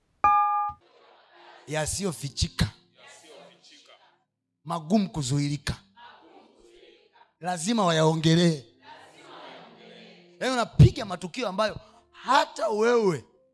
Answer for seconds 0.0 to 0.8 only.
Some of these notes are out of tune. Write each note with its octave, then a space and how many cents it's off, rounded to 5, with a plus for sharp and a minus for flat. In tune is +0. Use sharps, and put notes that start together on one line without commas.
G#5 +0 D6 +40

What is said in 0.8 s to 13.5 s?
yasiyofichika. Magumu kuzuilika. Lazima wayaongelee. Yaani unapiga matukio ambayo hata wewe